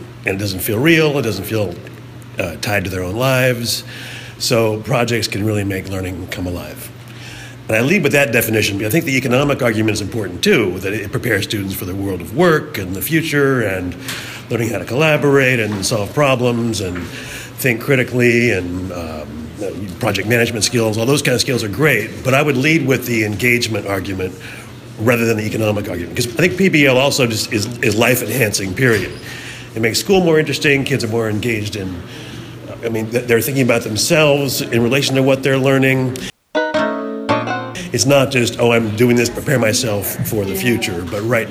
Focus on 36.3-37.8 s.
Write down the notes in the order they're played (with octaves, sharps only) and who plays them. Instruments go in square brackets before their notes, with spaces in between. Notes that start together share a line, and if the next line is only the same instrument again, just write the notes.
[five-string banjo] D#4 B4
[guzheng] A3 C#4 D#4 [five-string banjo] D#5
[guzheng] A#2 C6 [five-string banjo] D4 C#5 D#5
[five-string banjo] C4 C5 F#5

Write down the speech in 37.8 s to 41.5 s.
It's not just, oh, I'm doing this to prepare myself for the future, but right